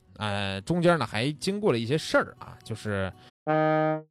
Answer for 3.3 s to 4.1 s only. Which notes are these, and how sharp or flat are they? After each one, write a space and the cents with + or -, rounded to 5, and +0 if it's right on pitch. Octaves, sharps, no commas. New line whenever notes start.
D#3 +0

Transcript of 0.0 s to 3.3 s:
呃，中间呢还经过了一些事儿啊，就是。